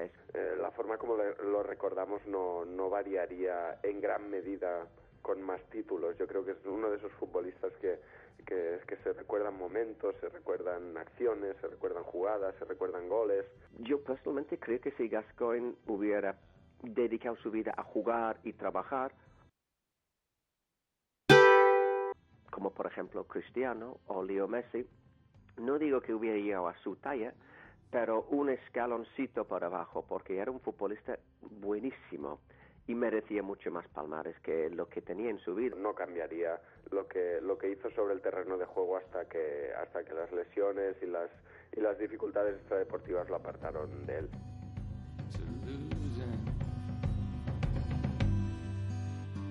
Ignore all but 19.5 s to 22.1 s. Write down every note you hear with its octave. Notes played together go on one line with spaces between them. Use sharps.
G4 A4 B4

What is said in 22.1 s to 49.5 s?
como por ejemplo Cristiano o Leo Messi, no digo que hubiera llegado a su talla, pero un escaloncito por abajo, porque era un futbolista buenísimo y merecía mucho más palmares que lo que tenía en su vida. No cambiaría lo que lo que hizo sobre el terreno de juego hasta que hasta que las lesiones y las y las dificultades extradeportivas lo apartaron de él.